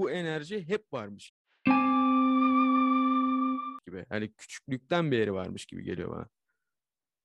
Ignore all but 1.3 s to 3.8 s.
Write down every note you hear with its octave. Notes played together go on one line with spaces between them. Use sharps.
C4 G#5 D6